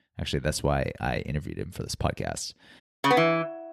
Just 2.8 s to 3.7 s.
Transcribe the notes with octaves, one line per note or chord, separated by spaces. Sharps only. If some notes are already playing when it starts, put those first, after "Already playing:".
C#3
B3
E3